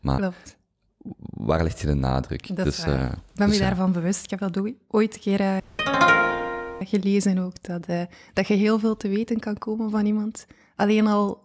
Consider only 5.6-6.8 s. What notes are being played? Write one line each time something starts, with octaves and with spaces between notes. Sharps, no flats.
D#5
C#4
C4
F4
A#4